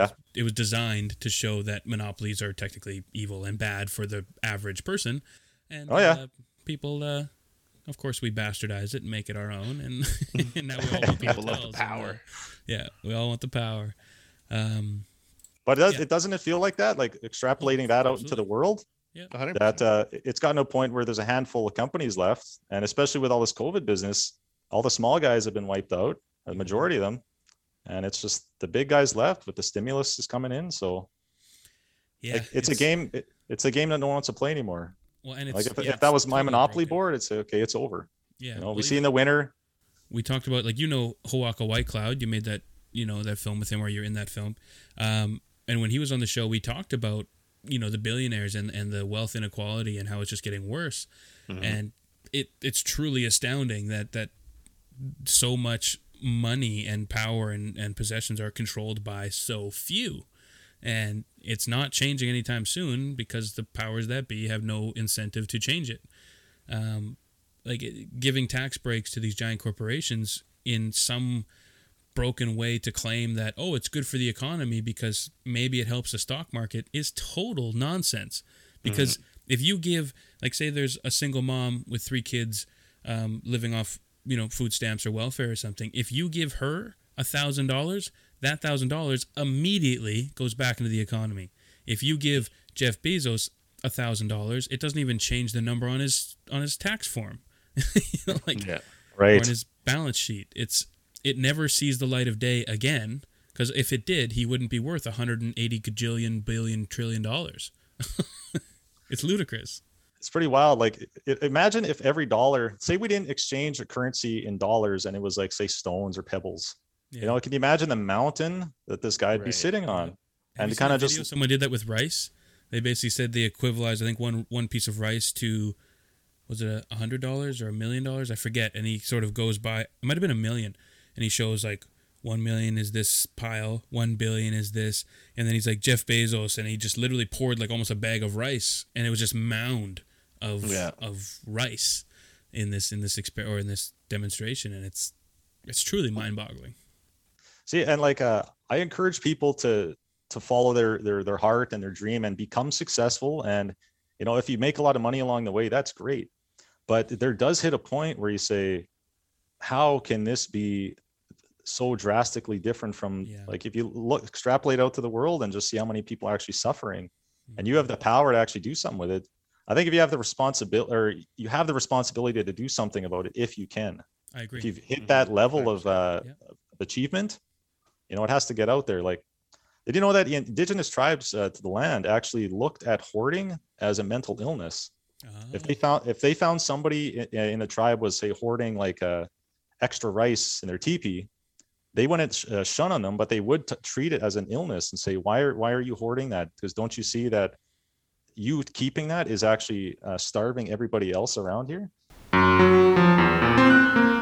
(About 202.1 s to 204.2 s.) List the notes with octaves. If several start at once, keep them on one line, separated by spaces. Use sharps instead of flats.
F#2
F#3
F3
E2
A#2
C4
F#6
A#3